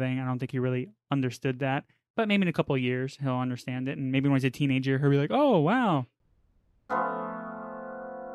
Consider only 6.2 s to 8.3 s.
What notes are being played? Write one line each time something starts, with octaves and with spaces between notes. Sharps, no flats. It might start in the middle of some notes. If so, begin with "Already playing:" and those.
F3 A3 B3 C#4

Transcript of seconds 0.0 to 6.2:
thing. I don't think he really understood that. But maybe in a couple of years he'll understand it, and maybe when he's a teenager he'll be like, "Oh wow,